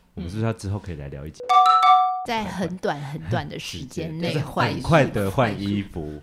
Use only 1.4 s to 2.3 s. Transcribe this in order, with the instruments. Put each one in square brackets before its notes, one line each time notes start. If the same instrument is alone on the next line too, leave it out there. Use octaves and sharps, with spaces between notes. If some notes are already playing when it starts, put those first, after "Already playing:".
Already playing: [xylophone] B4
F#5 D6
E6
F#5 D6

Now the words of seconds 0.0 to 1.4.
我们是不是要之后可以来聊一集？